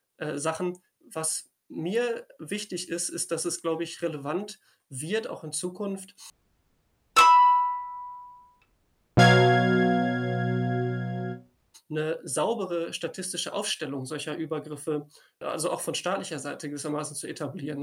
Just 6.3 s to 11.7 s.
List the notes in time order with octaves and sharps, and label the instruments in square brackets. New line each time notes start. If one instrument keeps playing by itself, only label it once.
[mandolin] B5 C#6 E6
[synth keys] B2 F#3 F5 G#6